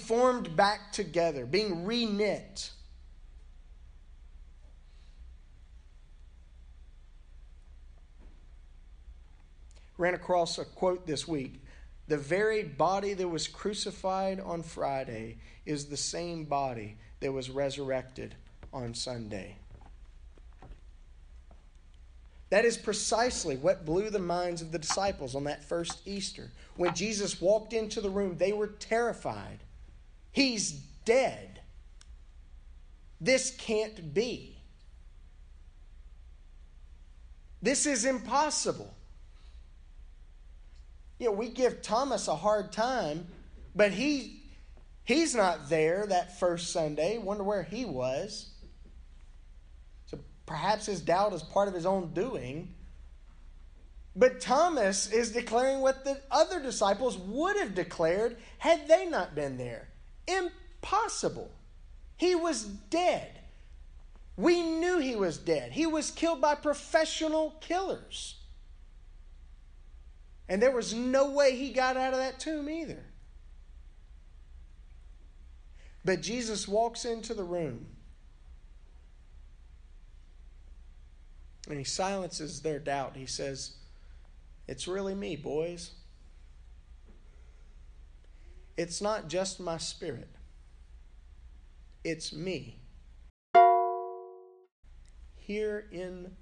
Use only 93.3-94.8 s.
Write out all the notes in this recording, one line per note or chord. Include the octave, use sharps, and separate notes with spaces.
F#4 A#4 F5 B5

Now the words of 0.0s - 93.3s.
formed back together, being reknit. Ran across a quote this week. The very body that was crucified on Friday is the same body that was resurrected on Sunday. That is precisely what blew the minds of the disciples on that first Easter. When Jesus walked into the room, they were terrified. He's dead. This can't be. This is impossible. You know, we give Thomas a hard time, but he he's not there that first Sunday. Wonder where he was. Perhaps his doubt is part of his own doing. But Thomas is declaring what the other disciples would have declared had they not been there. Impossible. He was dead. We knew he was dead. He was killed by professional killers. And there was no way he got out of that tomb either. But Jesus walks into the room and he silences their doubt. He says, It's really me, boys. It's not just my spirit, it's me